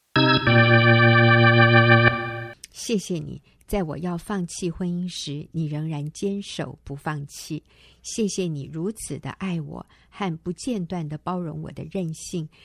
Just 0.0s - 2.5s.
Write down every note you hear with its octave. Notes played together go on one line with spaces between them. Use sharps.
C3 D#4 E6 G#6
A#2 D5 G5